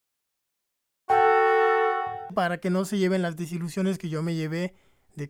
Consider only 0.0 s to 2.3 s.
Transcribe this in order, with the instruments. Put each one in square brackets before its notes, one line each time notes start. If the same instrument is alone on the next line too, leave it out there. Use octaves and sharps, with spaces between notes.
[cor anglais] F#4 [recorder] A4 [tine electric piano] G5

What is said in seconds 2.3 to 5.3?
para que no se lleven las desilusiones que yo me llevé de